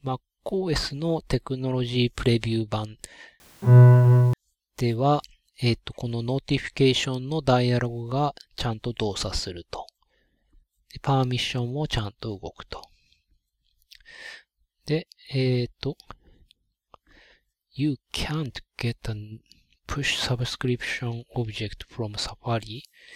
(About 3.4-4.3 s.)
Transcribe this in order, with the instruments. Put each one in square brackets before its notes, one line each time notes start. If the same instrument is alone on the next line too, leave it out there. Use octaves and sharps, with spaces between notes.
[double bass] B2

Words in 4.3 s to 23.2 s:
では、えっ、ー、と、この notification のダイアログがちゃんと動作すると。で、パーミッションもちゃんと動くと。で、えっ、ー、と、You can't get a push subscription object from Safari.